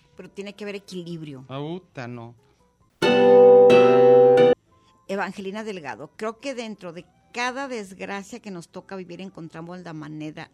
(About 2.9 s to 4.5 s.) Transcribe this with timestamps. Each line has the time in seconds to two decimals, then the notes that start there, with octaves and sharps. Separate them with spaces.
3.02 C3 G3 B3 F#5 A5
3.70 C3 F#3 B3 E5 G5
4.37 E3 B3 D5 F#5